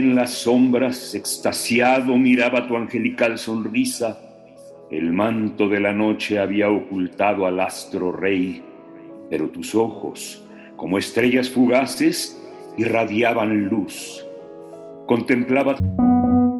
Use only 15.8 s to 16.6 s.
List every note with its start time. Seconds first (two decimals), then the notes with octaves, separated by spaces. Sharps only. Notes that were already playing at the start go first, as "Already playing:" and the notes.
Already playing: F#2
15.99 B3
16.24 B3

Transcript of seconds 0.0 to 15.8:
en las sombras, extasiado miraba tu angelical sonrisa. El manto de la noche había ocultado al astro rey, pero tus ojos, como estrellas fugaces, irradiaban luz. Contemplaba